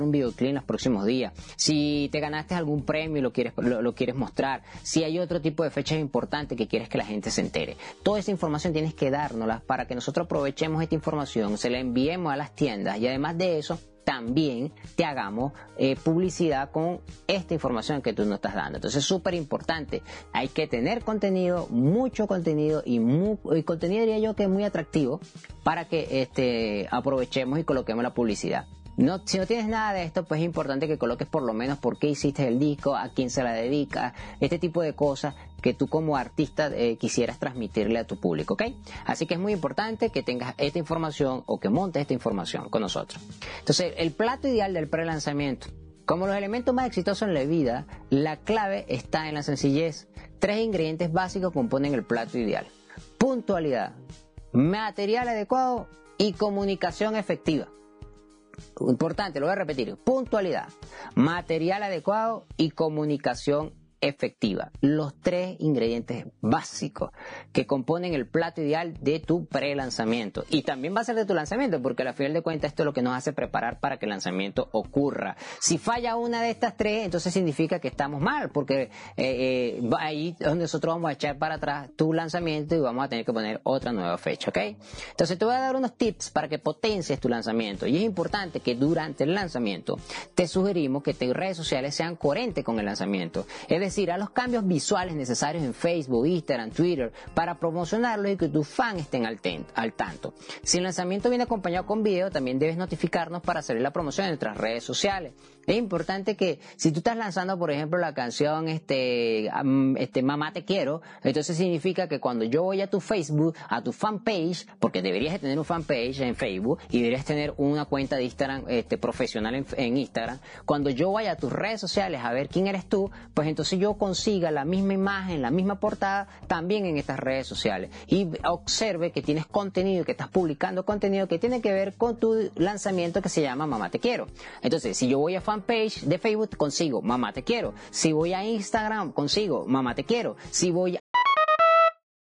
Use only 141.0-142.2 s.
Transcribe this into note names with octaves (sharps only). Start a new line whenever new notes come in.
B5
C#6
D#5
D#5
E5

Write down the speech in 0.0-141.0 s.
un videoclip en los próximos días. Si te ganaste algún premio y lo quieres, lo, quieres mostrar. Si hay otro tipo de fechas importantes que quieres que la gente se entere. Toda esa información tienes que dárnosla para que nosotros aprovechemos esta información, se la enviemos a las tiendas y además de eso también te hagamos eh, publicidad con esta información que tú nos estás dando. Entonces es súper importante. Hay que tener contenido, mucho contenido y, y, contenido diría yo que es muy atractivo para que este, aprovechemos y coloquemos la publicidad. No, si no tienes nada de esto, pues es importante que coloques por lo menos por qué hiciste el disco, a quién se la dedica, este tipo de cosas que tú como artista eh, quisieras transmitirle a tu público, ¿ok? Así que es muy importante que tengas esta información o que montes esta información con nosotros. Entonces, el plato ideal del pre-lanzamiento. Como los elementos más exitosos en la vida, la clave está en la sencillez. Tres ingredientes básicos componen el plato ideal. Puntualidad, material adecuado y comunicación efectiva. Importante, lo voy a repetir. Puntualidad, material adecuado y comunicación efectiva. Los tres ingredientes básicos que componen el plato ideal de tu pre-lanzamiento. Y también va a ser de tu lanzamiento, porque al final de cuentas esto es lo que nos hace preparar para que el lanzamiento ocurra. Si falla una de estas tres, entonces significa que estamos mal, porque eh, eh, ahí es donde nosotros vamos a echar para atrás tu lanzamiento y vamos a tener que poner otra nueva fecha, ¿ok? Entonces te voy a dar unos tips para que potencies tu lanzamiento. Y es importante que durante el lanzamiento te sugerimos que tus redes sociales sean coherentes con el lanzamiento. Es decir, a los cambios visuales necesarios en Facebook, Instagram, Twitter, para promocionarlo y que tus fans estén al, al tanto. Si el lanzamiento viene acompañado con video, también debes notificarnos para hacer la promoción en nuestras redes sociales. Es importante que si tú estás lanzando, por ejemplo, la canción este, este Mamá Te Quiero, entonces significa que cuando yo voy a tu Facebook, a tu fanpage, porque deberías de tener un fanpage en Facebook y deberías tener una cuenta de Instagram este, profesional en, en Instagram, cuando yo vaya a tus redes sociales a ver quién eres tú, pues entonces yo consiga la misma imagen, la misma portada también en estas redes sociales y observe que tienes contenido, que estás publicando contenido que tiene que ver con tu lanzamiento que se llama Mamá Te Quiero. Entonces, si yo voy a fanpage de Facebook, consigo Mamá Te Quiero. Si voy a Instagram, consigo Mamá Te Quiero. Si voy